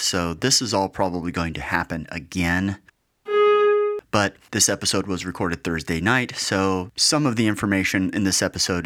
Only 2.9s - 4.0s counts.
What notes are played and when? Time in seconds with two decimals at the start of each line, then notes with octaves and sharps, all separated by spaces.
3.27 G#4